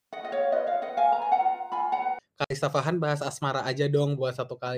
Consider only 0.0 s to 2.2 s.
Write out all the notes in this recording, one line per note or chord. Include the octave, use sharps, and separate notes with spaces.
D#5 F#5
F4 D#5
C#5 F5
F4 B4 D#5
C#5 F5
B4 D#5 F#5
F5 G#5
B4 A#5
G#5
F#5 A#5
F4
F4 G#5 B5
F#5 A#5
B4